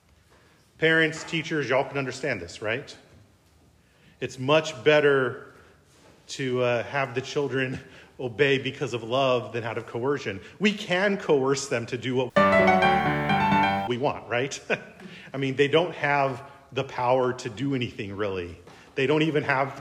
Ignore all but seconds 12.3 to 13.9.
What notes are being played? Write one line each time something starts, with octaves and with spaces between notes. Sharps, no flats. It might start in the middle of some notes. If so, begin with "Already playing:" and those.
G2 D5
E5
F#3
F#5
D2 G5
D3
G2 G5
A5
G2 A5
G5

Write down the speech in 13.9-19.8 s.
we want, right? I mean, they don't have the power to do anything really. They don't even have,